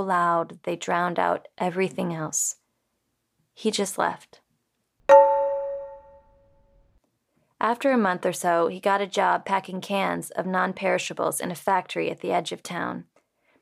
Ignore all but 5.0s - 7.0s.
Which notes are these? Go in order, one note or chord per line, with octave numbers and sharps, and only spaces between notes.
C#5 A5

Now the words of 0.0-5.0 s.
loud they drowned out everything else. He just left.